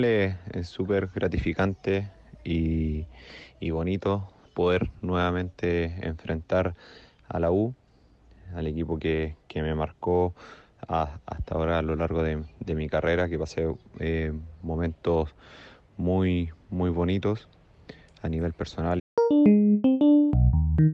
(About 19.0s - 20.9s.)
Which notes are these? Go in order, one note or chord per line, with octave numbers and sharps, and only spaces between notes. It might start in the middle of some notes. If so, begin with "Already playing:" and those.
A#4
D4
G#3
C4
D4
B1
D#2
D#3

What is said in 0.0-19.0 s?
es súper gratificante y bonito poder nuevamente enfrentar a la U, al equipo que, que me marcó hasta ahora a lo largo de, de mi carrera, que pasé eh, momentos muy, muy bonitos a nivel personal